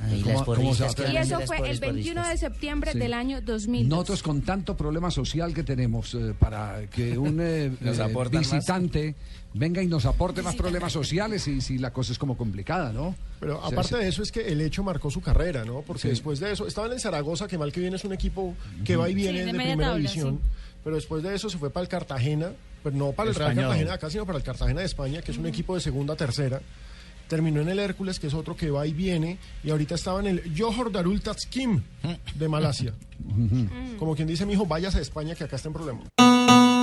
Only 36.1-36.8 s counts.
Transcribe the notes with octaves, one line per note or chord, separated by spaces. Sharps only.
B3
B3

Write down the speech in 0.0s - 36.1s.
Y eso fue el 21 de septiembre Sí. del año 2000. Nosotros con tanto problema social que tenemos eh, para que un eh, eh, más. visitante venga y nos aporte más problemas sociales y si la cosa es como complicada, ¿no? Pero aparte de eso es que el hecho marcó su carrera, ¿no? Porque Sí. después de eso, estaban en Zaragoza, que mal que viene es un equipo que va y viene Sí, de primera tabla, división. Pero después de eso se fue para el Cartagena, pero no para el Real. Cartagena de acá, sino para el Cartagena de España, que es un equipo de segunda tercera. Terminó en el Hércules, que es otro que va y viene, y ahorita estaba en el Johor Darul Tatskim de Malasia. Como quien dice, mi hijo, váyase de España, que acá está en problemas.